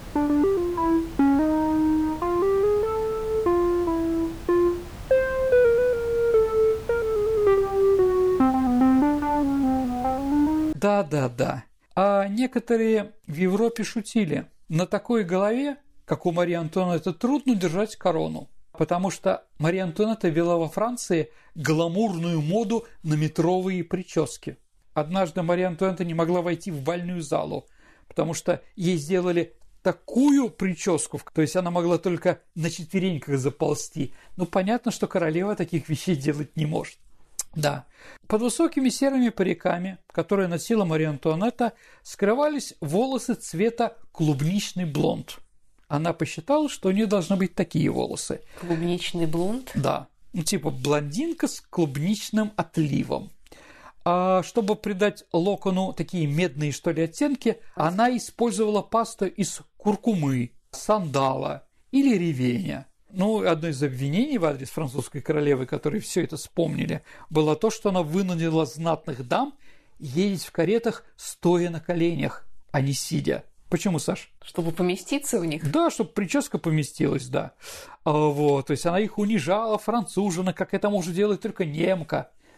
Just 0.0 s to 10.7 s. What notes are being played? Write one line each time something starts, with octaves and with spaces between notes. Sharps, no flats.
D4
D4
G4
F4
E4
C#4
D#4
F4
G4
G#4
A4
F4
E4
F4
C5
B4
A#4
B4
A#4
A4
A#4
A4
G#4
A4
G#4
G4
G4
F#4
C4
C4
B3
C4
D4
D4
C#4
C4
B3
C4
C#4
D4
D#4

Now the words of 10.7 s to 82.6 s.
Да, да, да. А некоторые в Европе шутили. На такой голове, как у Марии Антуанетты, трудно держать корону потому что Мария Антуанетта вела во Франции гламурную моду на метровые прически. Однажды Мария Антуанетта не могла войти в бальную залу, потому что ей сделали такую прическу, то есть она могла только на четвереньках заползти. Ну, понятно, что королева таких вещей делать не может. Да. Под высокими серыми париками, которые носила Мария Антуанетта, скрывались волосы цвета клубничный блонд– она посчитала, что у нее должны быть такие волосы. Клубничный блонд? Да. Ну, типа блондинка с клубничным отливом. А чтобы придать локону такие медные, что ли, оттенки, она использовала пасту из куркумы, сандала или ревеня. Ну, одно из обвинений в адрес французской королевы, которые все это вспомнили, было то, что она вынудила знатных дам ездить в каретах, стоя на коленях, а не сидя. Почему, Саш? Чтобы поместиться в них? Да, чтобы прическа поместилась, да. А, вот, то есть она их унижала, францужина, как это может делать только немка.